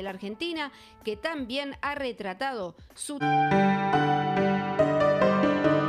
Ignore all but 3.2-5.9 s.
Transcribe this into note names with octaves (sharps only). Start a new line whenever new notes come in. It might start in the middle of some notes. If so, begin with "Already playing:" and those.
Already playing: D3 G5
G3
D3 F#5
G3
D3 D#5
D5
G3 C5
D4
D3 D#4